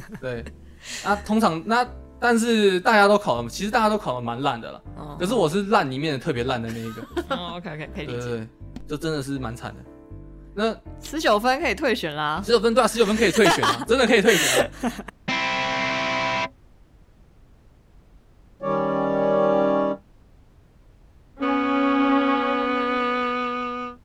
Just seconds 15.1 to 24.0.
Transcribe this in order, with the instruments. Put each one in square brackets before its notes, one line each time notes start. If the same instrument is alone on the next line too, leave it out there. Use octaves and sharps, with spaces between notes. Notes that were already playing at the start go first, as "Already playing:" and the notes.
[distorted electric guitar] C4 E4
[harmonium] D#3 G3 C#4 C#5 D5
[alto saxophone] B3 [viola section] C#4